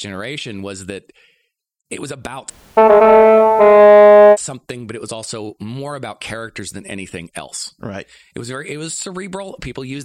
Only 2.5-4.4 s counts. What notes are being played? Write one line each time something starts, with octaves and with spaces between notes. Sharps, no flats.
A3
G#3
A3
G#3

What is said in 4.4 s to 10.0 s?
something, but it was also more about characters than anything else. right. It was very, it was cerebral. People use